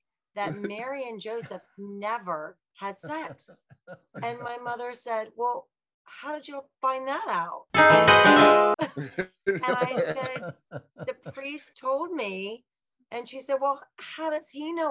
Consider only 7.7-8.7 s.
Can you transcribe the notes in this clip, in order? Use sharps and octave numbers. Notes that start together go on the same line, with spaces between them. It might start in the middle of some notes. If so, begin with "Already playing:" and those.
D#4 G#4 A4
E3 A3
F#4 G#4 B4 C5 D#5 F#5
G#3 D4 F#4 G4
G#3 F4 D#5 E5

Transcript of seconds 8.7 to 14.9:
And I said, The priest told me, And she said, Well, how does he know?